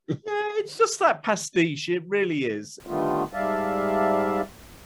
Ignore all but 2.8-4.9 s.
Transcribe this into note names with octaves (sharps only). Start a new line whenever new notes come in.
D3 D#3 G3 A3 B3 F4
G#2 G3 D5 E5 F5 A5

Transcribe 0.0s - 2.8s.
Yeah, it's just that pastiche. It really is.